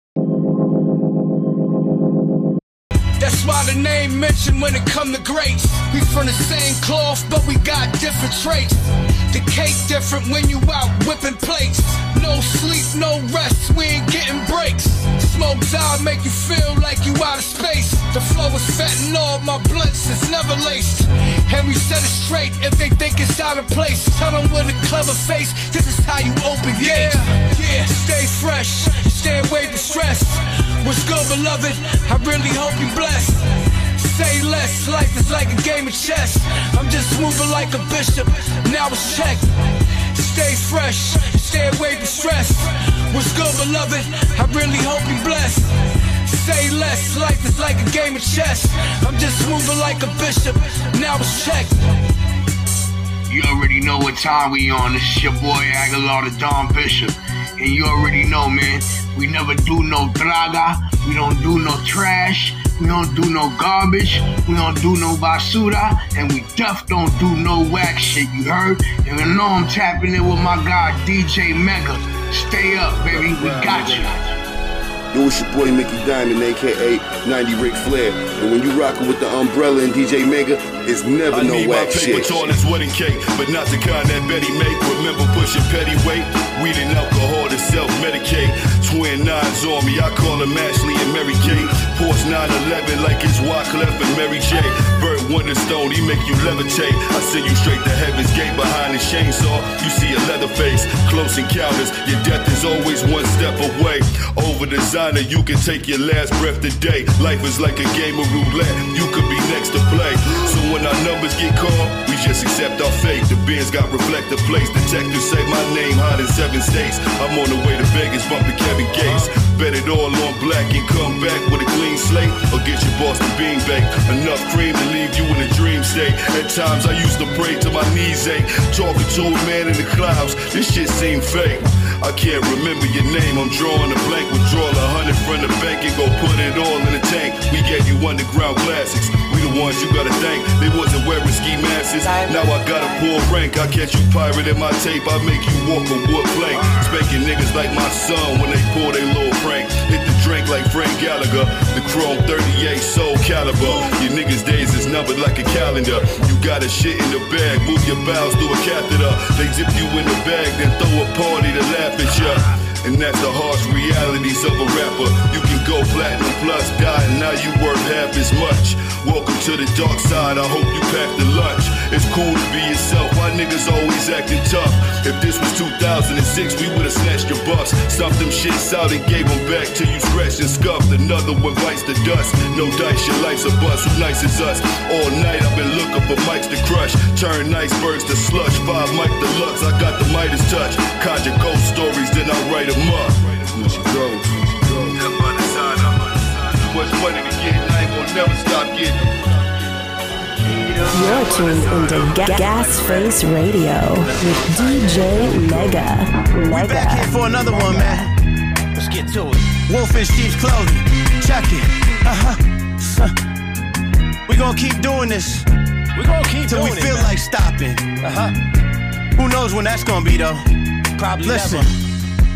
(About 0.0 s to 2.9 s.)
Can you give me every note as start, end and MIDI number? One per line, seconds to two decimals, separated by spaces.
0.16 2.58 51
0.16 2.58 52
0.16 2.58 54
0.16 2.58 56
0.16 2.58 60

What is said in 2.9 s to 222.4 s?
That's why the name mentioned when it come to greats. We from the same cloth, but we got different traits. The cake different when you out whipping plates. No sleep, no rest, we ain't getting breaks. Smoke out make you feel like you out of space. The flow is fentanyl, my blunts is never laced. And we set it straight if they think it's out of place. Tell them with a clever face, this is how you open gates. Yeah, yeah, stay fresh, stay away from stress. What's good, beloved? I really hope you're blessed. Say less, life is like a game of chess. I'm just moving like a bishop, now it's checked. Stay fresh, stay away from stress. What's good, beloved? I really hope you're blessed. Say less, life is like a game of chess. I'm just moving like a bishop, now it's checked. You already know what time we on. This is your boy Aguilar the Don Bishop. And you already know, man, we never do no draga. We don't do no trash. We don't do no garbage. We don't do no basura. And we def don't do no whack shit, you heard? And you know I'm tapping in with my guy DJ Mega. Stay up, baby. We got you. Yo, it's your boy Mickey Diamond, aka 90 Ric Flair. And when you rockin' with the umbrella and DJ Mega, it's never I no need my paper shit. tall as wedding cake, but not the kind that Betty make. Remember pushing petty weight, weed and alcohol to self-medicate. Twin nines on me, I call them Ashley and Mary Kate. Porsche 911 like it's Wyclef and Mary J. Burt Wonderstone, he make you levitate. I send you straight to heaven's gate behind the chainsaw. You see a leather face, close encounters. Your death is always one step away. Over designer, you can take your last breath today. Life is like a game of roulette. You could be next to play. So when our numbers get called, we just accept our fate. The Benz got reflector plates. Detectives say my name hot in seven states. I'm on the way to Vegas, bumping Kevin Gates. Bet it all on black and come back with a clean slate. Or get your Boston bean baked. Enough cream to leave you in a dream state. At times I used to pray till my knees ache. Talking to a man in the clouds, this shit seemed fake. I can't remember your name, I'm drawing a blank. Withdraw a hundred from the bank and go put it all in the tank. We gave you underground classics. We the ones you gotta thank. They wasn't wearing ski masks. Now I got a poor rank. I catch you pirating my tape. I make you walk a wood plank. Spanking niggas like my son when they pull their little prank. Hit the drink like Frank Gallagher. The chrome 38 soul caliber. Your niggas days is numbered like a calendar. You got a shit in the bag. Move your bowels through a catheter. They zip you in the bag, then throw a party to laugh at ya. And that's the harsh realities of a rapper. You can go platinum plus die, and now you worth half as much. Welcome to the dark side, I hope you packed the lunch. It's cool to be yourself, why niggas always acting tough? If this was 2006, we would've snatched your bucks. Stuffed them shits out and gave them back till you scratched and scuffed. Another one bites the dust. No dice, your life's a bust. Who nice is us? All night I've been looking for mics to crush. Turn icebergs to slush. Five mic deluxe, I got the Midas touch. Conjure ghost stories, then I write them up. What you go? That money sign up. Too much money to get, and I ain't gonna never stop getting. You're tuned into Ga- Gas Face Radio with DJ Mega. We back here for another one, man. Let's get to it. Wolf in sheep's clothing. Check it. Uh huh. We gonna keep doing this. We gonna keep till we doing it, feel man. like stopping. Uh huh. Who knows when that's gonna be though? Probably Listen. never.